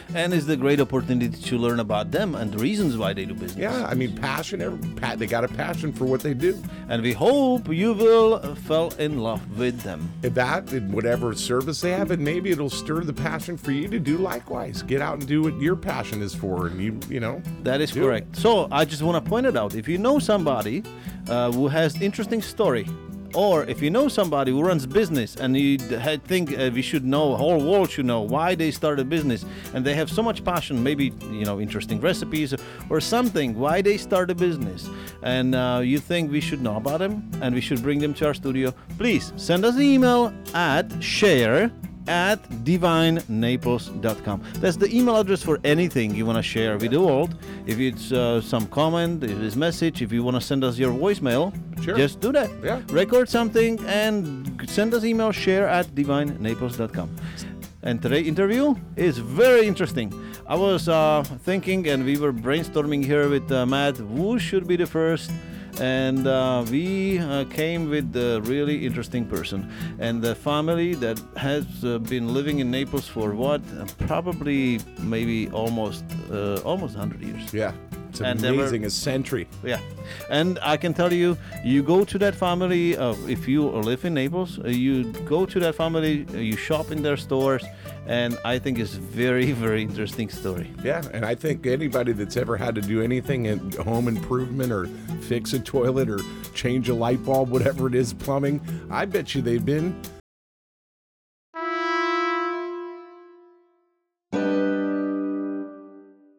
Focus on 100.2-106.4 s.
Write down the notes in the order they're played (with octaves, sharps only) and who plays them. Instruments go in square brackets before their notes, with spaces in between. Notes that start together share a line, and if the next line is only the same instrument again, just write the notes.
[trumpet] E4 [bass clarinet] F4
[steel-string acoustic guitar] G3 D4 B4 D#5